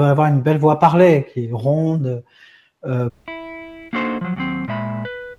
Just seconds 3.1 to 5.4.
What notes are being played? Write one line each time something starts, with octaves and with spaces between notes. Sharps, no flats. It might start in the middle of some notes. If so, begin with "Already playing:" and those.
E4
A#3 D4 D#4 F#4 A4 C5
F3 F#3
D#2 F#3 C4
A#2 G#3 E5 B5
B4